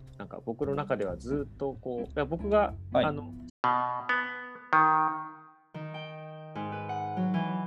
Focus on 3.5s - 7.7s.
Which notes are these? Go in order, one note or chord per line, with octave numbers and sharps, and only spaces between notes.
B2
B3
D#3
D#3
G5
G#2
B4
F#5
F#3
E3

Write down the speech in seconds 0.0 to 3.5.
なんか僕の中ではずっとこう、いや僕が、はいあの